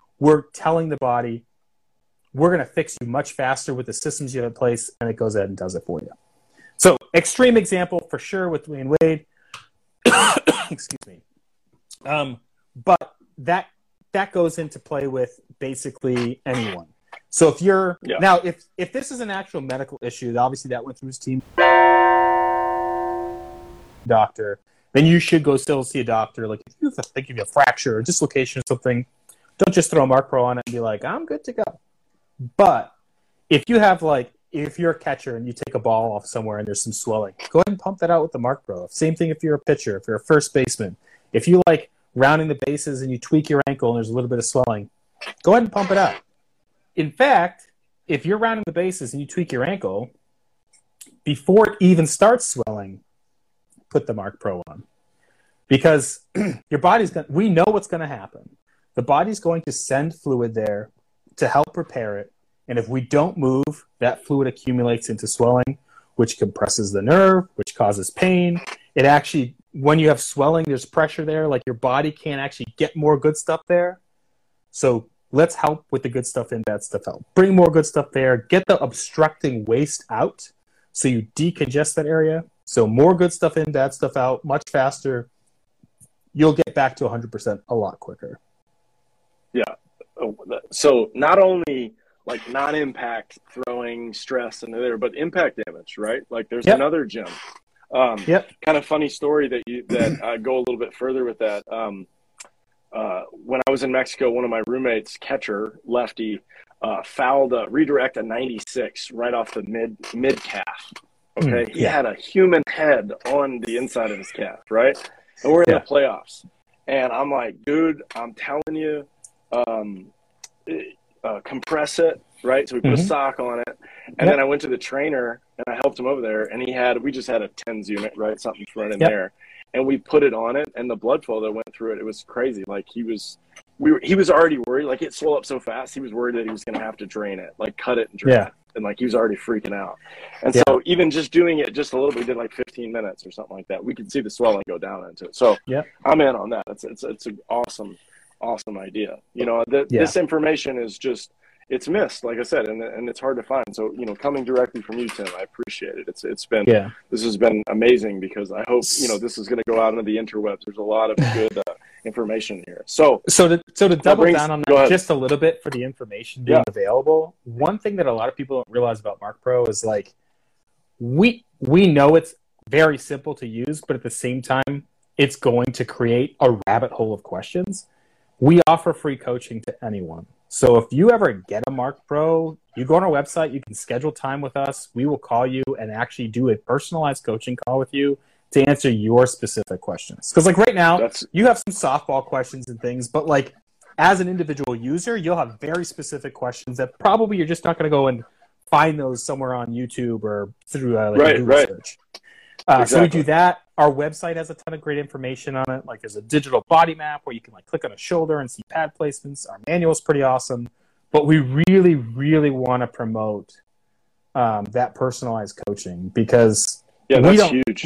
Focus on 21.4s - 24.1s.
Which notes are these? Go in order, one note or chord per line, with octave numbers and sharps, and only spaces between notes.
F4 C5 D5 E5 F#5 A#5